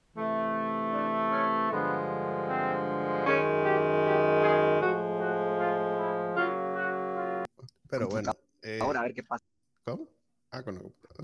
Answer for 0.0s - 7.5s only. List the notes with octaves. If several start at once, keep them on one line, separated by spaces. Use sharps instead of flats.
C3 E3 A3
D4
C#4
G2 D3 F3 G#3 B3
C4
F#2 D#3 G#3 C#4
G4
G4
G#4
A2 F3 G#3 F#4
F#4
F4
E4
C#3 F#3 A#3 F4
F#4
F4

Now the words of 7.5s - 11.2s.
Pues. Pero bueno. Eh, ahora a ver qué pasa. ¿Cómo? Ah, con la computadora.